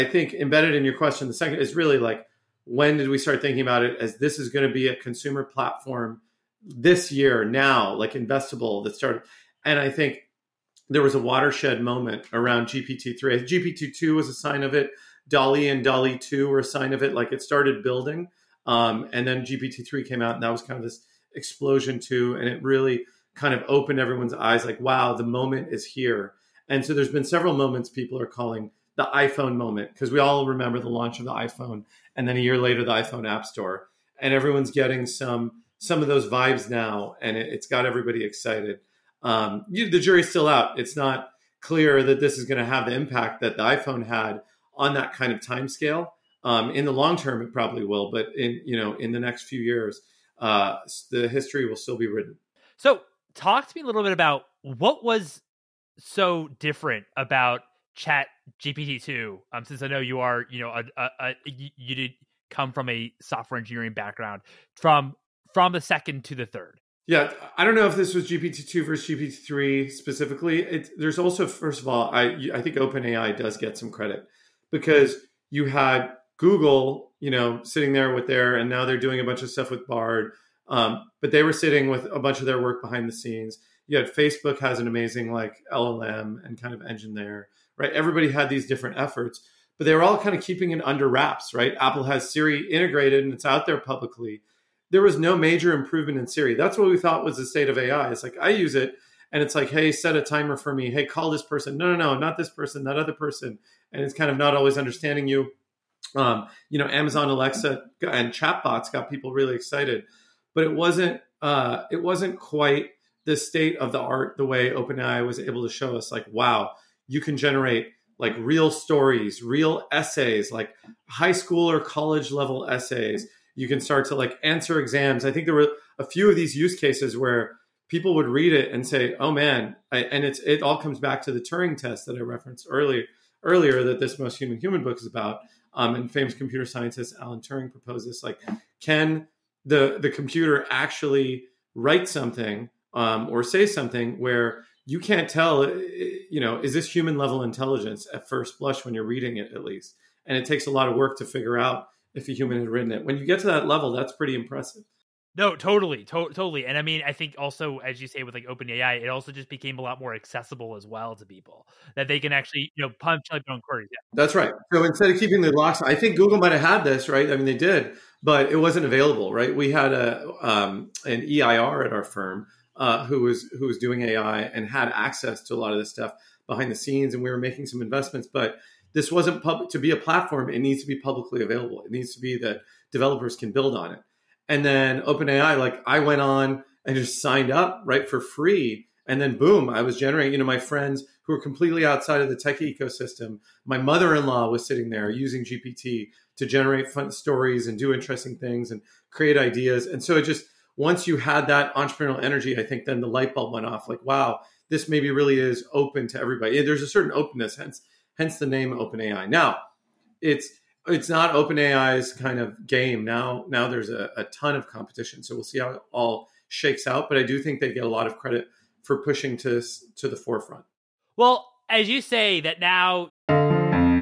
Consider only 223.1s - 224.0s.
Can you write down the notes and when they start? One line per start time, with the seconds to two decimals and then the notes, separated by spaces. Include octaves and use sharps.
223.29 D3 D#5 F5
223.50 F3
223.72 F2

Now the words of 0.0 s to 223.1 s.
think embedded in your question, the second is really like when did we start thinking about it as this is going to be a consumer platform this year now, like investable that started. And I think there was a watershed moment around GPT-3. GPT-2 was a sign of it. DALL-E and DALL-E 2 were a sign of it. Like it started building. Um, and then GPT-3 came out and that was kind of this explosion too. And it really kind of opened everyone's eyes like, wow, the moment is here. And so there's been several moments people are calling the iPhone moment because we all remember the launch of the iPhone and then a year later the iPhone App Store. And everyone's getting some some of those vibes now, and it, has got everybody excited. Um, you, the jury's still out. It's not clear that this is going to have the impact that the iPhone had on that kind of time scale. Um, in the long term, it probably will, but in you know in the next few years, uh, the history will still be written. So, talk to me a little bit about what was so different about Chat GPT two. Um, since I know you are, you know, a, a, a, you did come from a software engineering background from from the second to the third. Yeah, I don't know if this was GPT two versus GPT three specifically. It, there's also, first of all, I I think OpenAI does get some credit because you had Google, you know, sitting there with their, and now they're doing a bunch of stuff with Bard, um, but they were sitting with a bunch of their work behind the scenes. You had Facebook has an amazing like LLM and kind of engine there, right? Everybody had these different efforts, but they were all kind of keeping it under wraps, right? Apple has Siri integrated and it's out there publicly there was no major improvement in Siri. That's what we thought was the state of AI. It's like I use it and it's like, hey, set a timer for me. Hey, call this person. No, no, no, not this person, that other person. And it's kind of not always understanding you. Um, you know, Amazon Alexa and chatbots got people really excited, but it wasn't uh, it wasn't quite the state of the art the way OpenAI was able to show us. Like, wow, you can generate like real stories, real essays, like high school or college level essays you can start to like answer exams. I think there were a few of these use cases where people would read it and say, "Oh man!" I, and it's it all comes back to the Turing test that I referenced earlier earlier that this most human human book is about. Um, and famous computer scientist Alan Turing proposed this: like, can the the computer actually write something um, or say something where you can't tell, you know, is this human level intelligence at first blush when you're reading it, at least? And it takes a lot of work to figure out if a human had written it. When you get to that level, that's pretty impressive. No, totally, to- totally. And I mean, I think also, as you say, with like OpenAI, it also just became a lot more accessible as well to people that they can actually, you know, punch like their own queries. Yeah. That's right. So instead of keeping the locks, I think Google might have had this, right? I mean, they did, but it wasn't available, right? We had a um, an EIR at our firm uh, who was who was doing AI and had access to a lot of this stuff behind the scenes, and we were making some investments, but this wasn't public to be a platform. It needs to be publicly available. It needs to be that developers can build on it. And then OpenAI, like I went on and just signed up right for free. And then boom, I was generating, you know, my friends who were completely outside of the tech ecosystem. My mother-in-law was sitting there using GPT to generate fun stories and do interesting things and create ideas. And so it just, once you had that entrepreneurial energy, I think then the light bulb went off like, wow, this maybe really is open to everybody. There's a certain openness. Hence, hence the name OpenAI. Now, it's it's not OpenAI's kind of game. Now, now there's a, a ton of competition, so we'll see how it all shakes out. But I do think they get a lot of credit for pushing to to the forefront. Well, as you say that now,